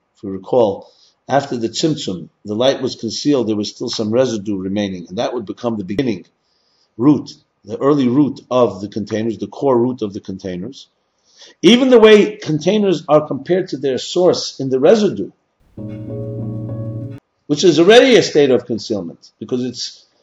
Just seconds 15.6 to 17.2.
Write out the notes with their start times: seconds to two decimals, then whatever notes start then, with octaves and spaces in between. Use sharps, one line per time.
15.77 A#1 G#2 G#3 D#4 C#5
16.07 A#1 G#2 G#3 D#4 C#5
16.38 A#1 G#2 G#3 D#4 C#5
16.69 A#1 G#2 G#3 D#4 C#5
16.99 C#3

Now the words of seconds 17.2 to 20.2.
which is already a state of concealment, because it's